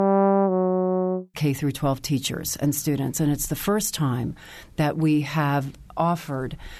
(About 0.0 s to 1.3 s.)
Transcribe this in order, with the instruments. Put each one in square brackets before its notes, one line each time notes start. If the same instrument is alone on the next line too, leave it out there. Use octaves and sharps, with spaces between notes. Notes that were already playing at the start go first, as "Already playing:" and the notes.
Already playing: [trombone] G3
F#3